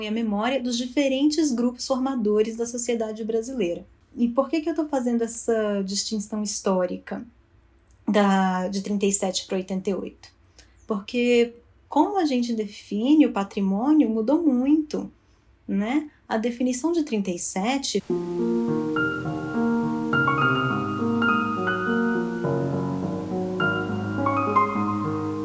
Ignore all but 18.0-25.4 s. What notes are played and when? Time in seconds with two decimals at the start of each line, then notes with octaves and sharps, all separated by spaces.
18.10 F3
18.39 A#3
18.68 D#3
18.96 F1 F6
19.25 D#2
19.54 A#3
19.83 D#3
20.13 C#2 F6
20.27 C#6
20.38 D#6
20.41 C3 F6
20.55 F6
20.70 G#2
20.99 A#3
21.22 F6
21.28 G#2 D#6
21.57 F#3
21.67 F#6
21.86 A#3
22.15 F3
22.44 F#1
22.73 F#2
23.02 G#1
23.31 F#3
23.60 G#1 F6
23.89 G#2
24.18 C#4
24.26 C#6
24.37 D#6
24.47 G#3
24.56 C6
24.75 G#2
25.04 D#3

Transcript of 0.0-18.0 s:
e à memória dos diferentes grupos formadores da sociedade brasileira. E por que, que eu estou fazendo essa distinção histórica da, de 37 para 88? Porque como a gente define o patrimônio mudou muito, né? A definição de 37